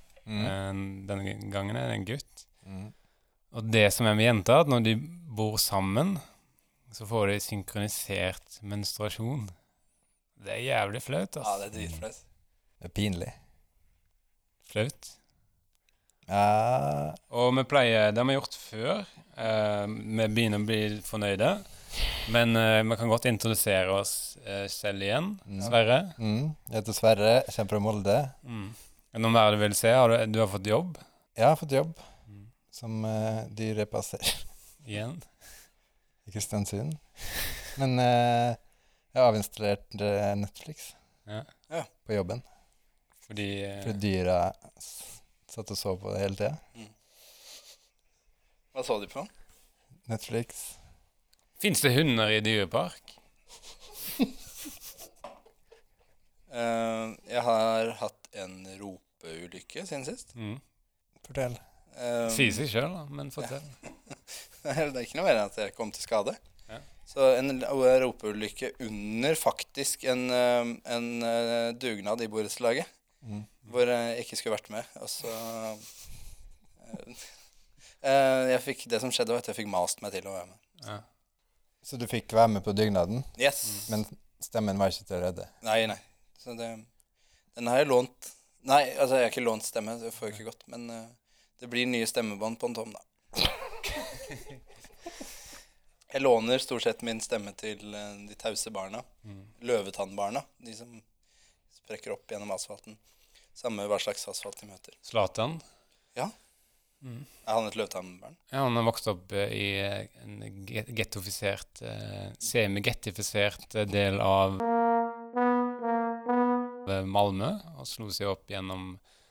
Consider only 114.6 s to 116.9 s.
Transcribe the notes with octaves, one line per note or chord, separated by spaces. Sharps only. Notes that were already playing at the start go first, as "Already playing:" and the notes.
Already playing: A#3
B3
A#3
B3